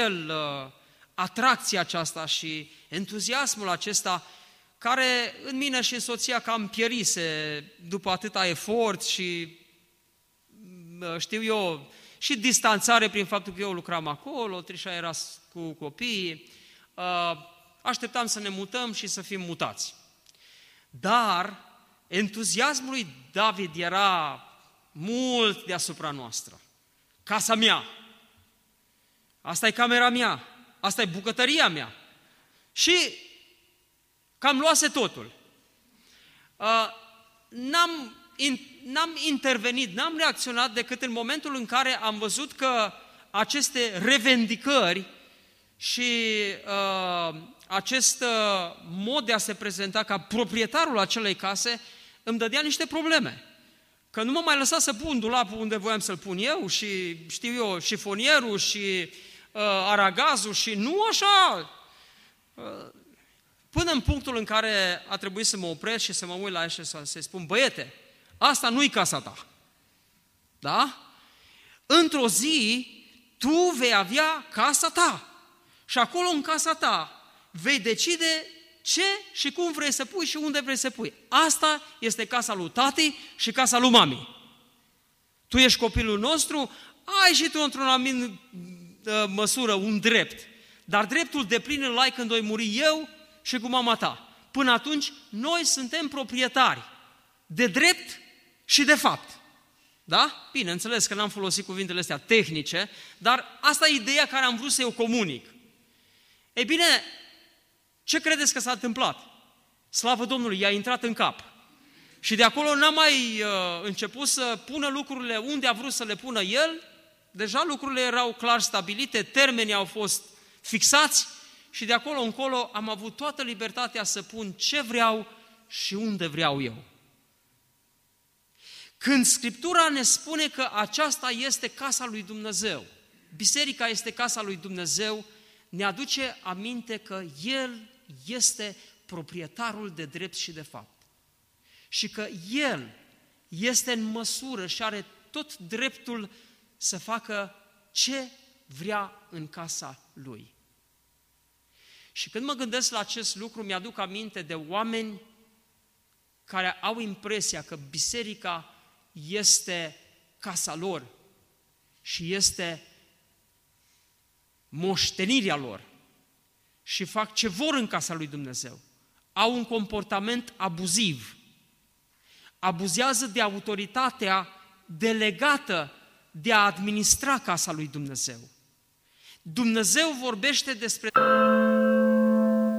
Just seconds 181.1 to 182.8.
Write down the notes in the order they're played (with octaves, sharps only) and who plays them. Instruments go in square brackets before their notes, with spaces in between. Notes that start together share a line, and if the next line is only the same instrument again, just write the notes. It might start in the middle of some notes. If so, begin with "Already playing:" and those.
[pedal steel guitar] A3 C5 E6